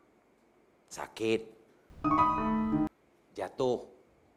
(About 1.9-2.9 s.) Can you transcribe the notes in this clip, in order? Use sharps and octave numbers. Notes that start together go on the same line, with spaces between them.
D#3 D#6
C#6
B5 D#6
A3
D#3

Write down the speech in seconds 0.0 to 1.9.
Sakit,